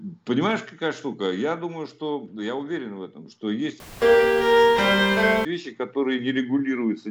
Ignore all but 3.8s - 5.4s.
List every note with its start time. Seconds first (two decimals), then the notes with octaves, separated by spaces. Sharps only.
4.01 A#3 G4
4.40 A#4
4.78 G3 C5
5.17 A3